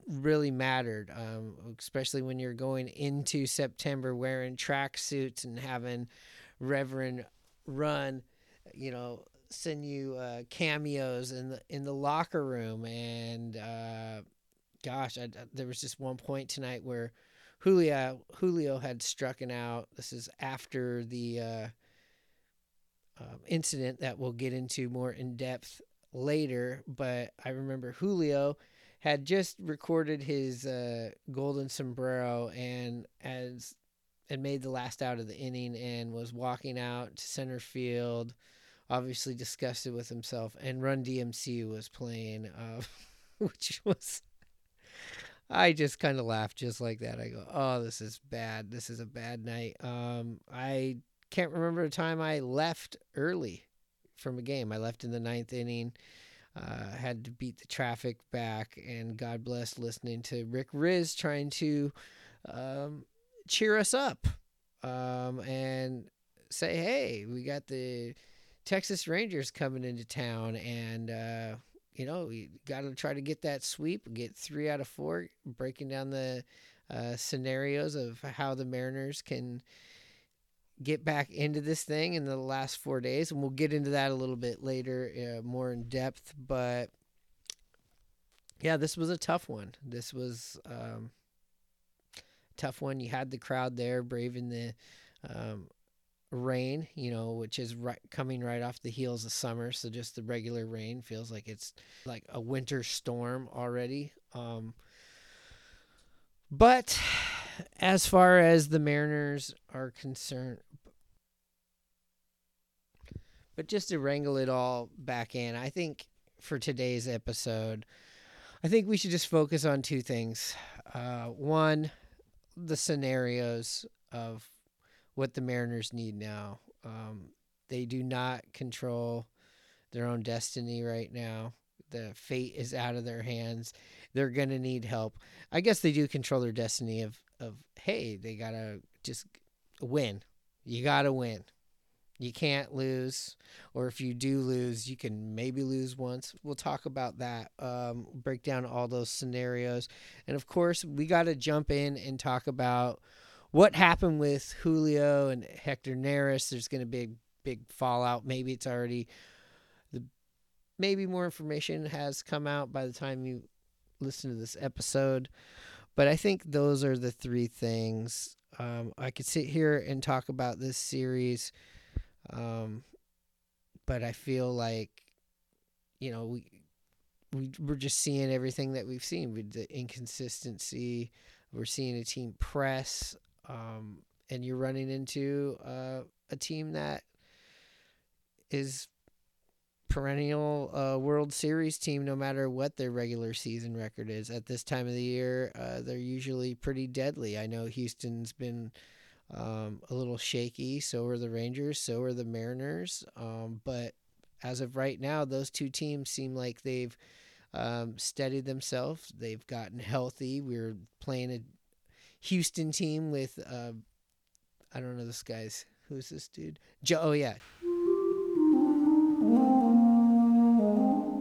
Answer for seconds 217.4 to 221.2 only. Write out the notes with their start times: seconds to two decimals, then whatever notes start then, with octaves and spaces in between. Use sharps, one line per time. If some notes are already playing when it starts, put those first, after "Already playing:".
217.62 F4
217.87 G4
218.13 F4
218.36 D#4
218.53 C4
218.61 D4
218.86 D#4
219.11 D4
219.22 G#3
219.28 A#3
219.37 C4
219.61 A#3
220.59 G#3
220.77 C4
220.92 D4